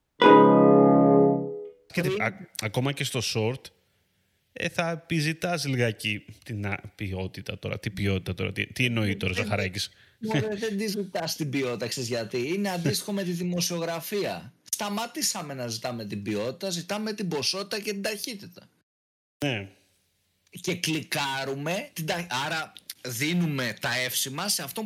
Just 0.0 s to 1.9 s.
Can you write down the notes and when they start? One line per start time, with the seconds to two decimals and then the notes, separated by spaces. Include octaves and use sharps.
0.22 C#3 F3 G#3 D#4 G#4 B4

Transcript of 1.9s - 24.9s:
και ακόμα και στο short ε, θα επιζητάς λιγάκι την ποιότητα τώρα. Τι ποιότητα τώρα, τι, τι εννοεί τώρα Ζαχαράκης; δεν τη ζητάς την ποιότητα, ξέρεις γιατί. Είναι αντίστοιχο με τη δημοσιογραφία. Σταματήσαμε να ζητάμε την ποιότητα, ζητάμε την ποσότητα και την ταχύτητα. Ναι. Και κλικάρουμε, άρα δίνουμε τα εύσημα σε αυτόν